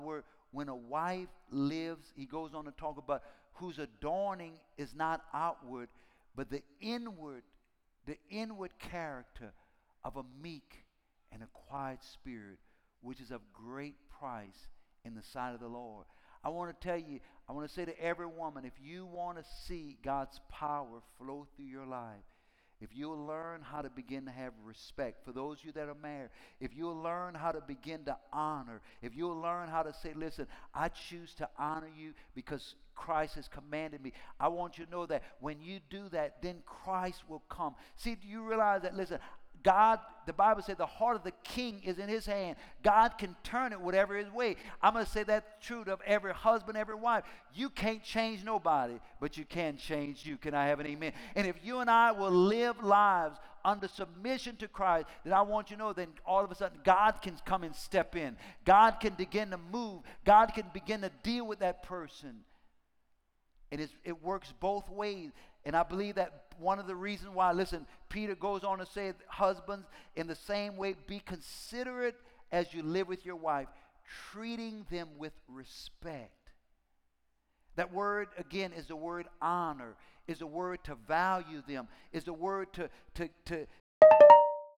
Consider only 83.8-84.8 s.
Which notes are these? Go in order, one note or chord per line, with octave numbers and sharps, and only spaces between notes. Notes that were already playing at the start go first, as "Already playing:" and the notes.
D#5
A5
D5
A#5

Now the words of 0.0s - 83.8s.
words, when a wife lives, he goes on to talk about whose adorning is not outward, but the inward the inward character of a meek and a quiet spirit, which is of great price in the sight of the Lord. I want to tell you, I want to say to every woman, if you want to see God's power flow through your life, if you'll learn how to begin to have respect for those of you that are married, if you'll learn how to begin to honor, if you'll learn how to say, listen, I choose to honor you because Christ has commanded me. I want you to know that when you do that, then Christ will come. See, do you realize that, listen, God, the Bible said the heart of the king is in his hand. God can turn it whatever his way. I'm going to say that's true of every husband, every wife. You can't change nobody, but you can change you. Can I have an amen? And if you and I will live lives under submission to Christ, then I want you to know then all of a sudden God can come and step in. God can begin to move. God can begin to deal with that person. And it works both ways. And I believe that one of the reasons why, listen, Peter goes on to say, husbands, in the same way, be considerate as you live with your wife, treating them with respect. That word, again, is the word honor, is the word to value them, is the word to, to, to,